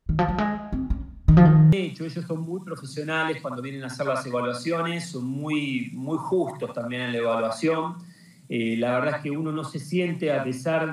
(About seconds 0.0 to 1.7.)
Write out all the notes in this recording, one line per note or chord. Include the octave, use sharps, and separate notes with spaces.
D#3
F3
F#3
G#3
C4
C#4
D#3
F3
D#3